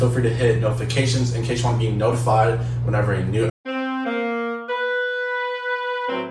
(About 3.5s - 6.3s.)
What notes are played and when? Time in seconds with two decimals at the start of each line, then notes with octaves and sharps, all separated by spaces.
3.66 C4
4.05 A#3
4.69 B4
6.09 A2 F#3 C4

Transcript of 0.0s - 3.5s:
feel free to hit notifications in case you want to be notified whenever a new